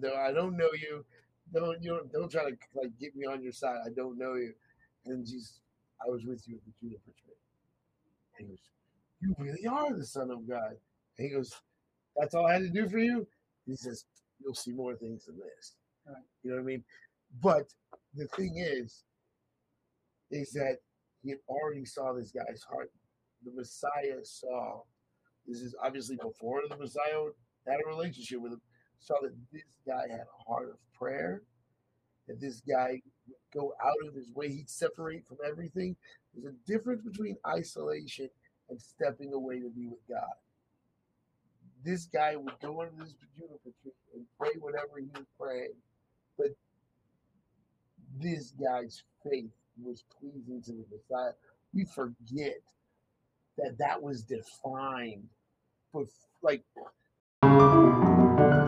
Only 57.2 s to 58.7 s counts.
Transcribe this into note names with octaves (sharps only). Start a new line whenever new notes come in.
C#3
D6
E4
B2
F#2
B2
D3
F#6